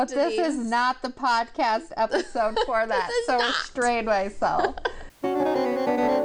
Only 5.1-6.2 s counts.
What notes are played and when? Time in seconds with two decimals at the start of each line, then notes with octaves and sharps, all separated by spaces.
5.24 C#4 F#4
5.35 D4
5.40 C#4
5.45 D#4
5.55 C4 B4
5.65 B3
5.71 C4 C#4
5.86 B3 D4
5.97 B3
6.03 A3
6.08 C4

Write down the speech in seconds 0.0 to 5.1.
But into this is not the podcast episode for that. so not. restrain myself.